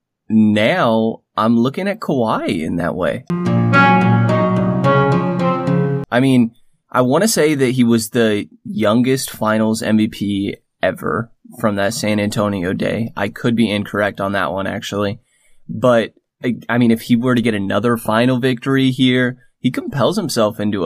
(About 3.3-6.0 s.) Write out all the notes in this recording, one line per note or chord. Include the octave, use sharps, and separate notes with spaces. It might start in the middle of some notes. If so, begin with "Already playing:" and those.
Already playing: F3
A#2
F#3 C#4
A#2
F#3 D#4
C2
C#3 C#4
F3
F3 C4
C#3